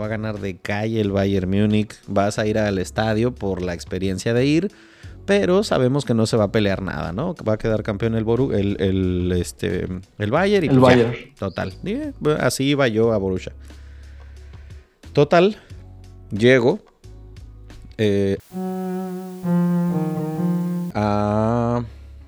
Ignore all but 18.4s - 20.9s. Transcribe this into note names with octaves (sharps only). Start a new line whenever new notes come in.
F#3
F3
D#3
F3